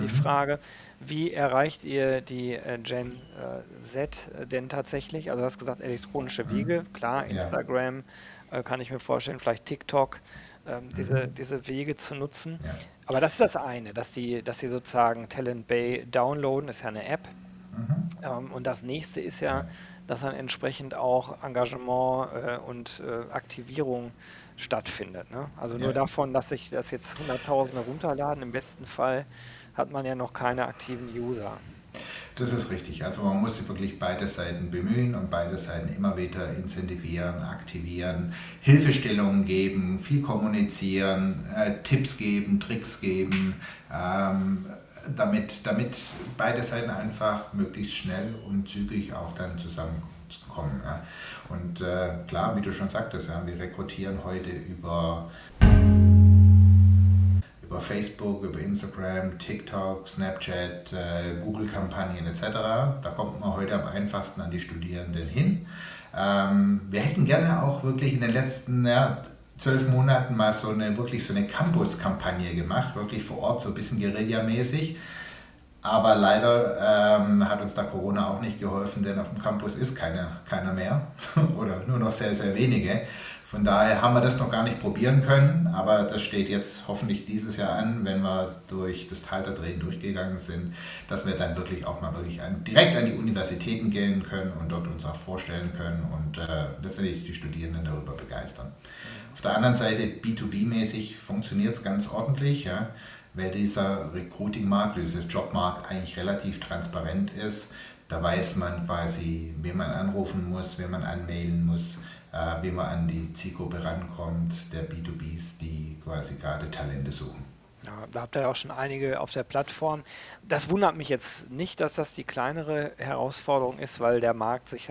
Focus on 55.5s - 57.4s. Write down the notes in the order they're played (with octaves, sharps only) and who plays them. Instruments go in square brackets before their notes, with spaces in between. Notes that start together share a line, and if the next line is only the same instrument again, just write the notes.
[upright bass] F#2 G#3